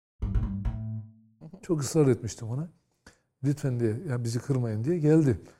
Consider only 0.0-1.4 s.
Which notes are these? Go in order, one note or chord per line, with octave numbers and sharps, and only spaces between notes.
G2
A2
G2
A2